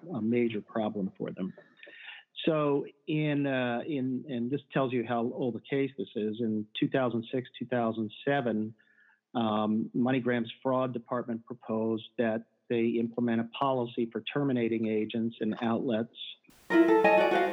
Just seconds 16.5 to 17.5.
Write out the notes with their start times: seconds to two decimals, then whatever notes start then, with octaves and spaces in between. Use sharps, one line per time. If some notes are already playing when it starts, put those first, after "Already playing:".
16.70 E4 F4 A#4
16.88 A4
17.04 C#5 D#5 G#5 A5
17.17 F#4 D5
17.31 F#4 C5 F5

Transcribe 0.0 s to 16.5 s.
a major problem for them. So in uh, in and this tells you how old the case this is. In 2006, 2007, um, MoneyGram's fraud department proposed that they implement a policy for terminating agents and outlets